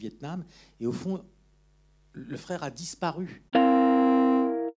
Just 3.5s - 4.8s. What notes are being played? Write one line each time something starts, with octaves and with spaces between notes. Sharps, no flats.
C4 E4 A#4 F5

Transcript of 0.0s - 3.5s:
Vietnam, et au fond, le frère a disparu.